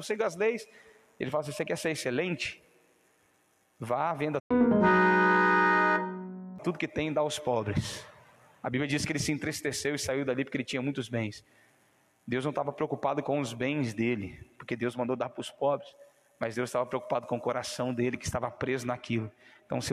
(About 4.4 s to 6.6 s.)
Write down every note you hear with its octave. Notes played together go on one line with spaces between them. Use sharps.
B3
A#3
G#3
F#3 D#4 G#4 B4 D#5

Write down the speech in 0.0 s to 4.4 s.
eu sigo as leis. Ele falou assim: Você quer ser excelente? Vá, venda